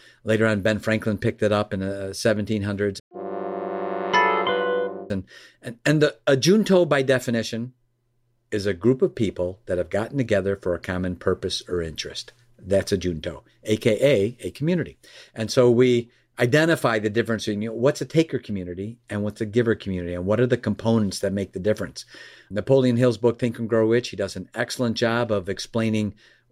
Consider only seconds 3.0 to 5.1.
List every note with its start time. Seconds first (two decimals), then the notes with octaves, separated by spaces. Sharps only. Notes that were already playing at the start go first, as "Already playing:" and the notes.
3.14 G2 F#3 F4
4.14 G#4 A4 B5 A6
4.47 B4 C6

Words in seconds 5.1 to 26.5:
And, and, and the, a junto, by definition, is a group of people that have gotten together for a common purpose or interest. That's a junto, aka a community. And so we identify the difference between you know, what's a taker community and what's a giver community and what are the components that make the difference. Napoleon Hill's book Think and Grow Rich, he does an excellent job of explaining